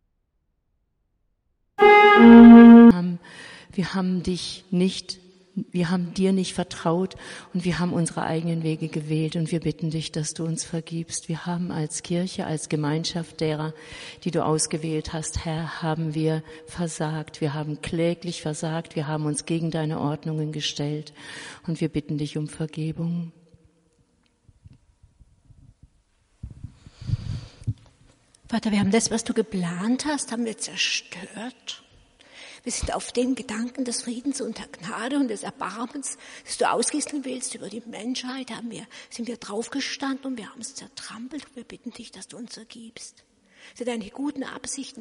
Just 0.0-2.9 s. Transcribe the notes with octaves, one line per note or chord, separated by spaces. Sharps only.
G#4
A#3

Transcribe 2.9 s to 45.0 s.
haben, wir haben dich nicht wir haben dir nicht vertraut und wir haben unsere eigenen Wege gewählt und wir bitten dich, dass du uns vergibst. Wir haben als Kirche, als Gemeinschaft derer, die du ausgewählt hast, Herr, haben wir versagt. Wir haben kläglich versagt. Wir haben uns gegen deine Ordnungen gestellt und wir bitten dich um Vergebung. Vater, wir haben das, was du geplant hast, haben wir zerstört. Wir sind auf den Gedanken des Friedens und der Gnade und des Erbarmens, das du ausgießen willst über die Menschheit, haben wir, sind wir draufgestanden und wir haben es zertrampelt und wir bitten dich, dass du uns ergibst. Sie deine guten Absichten,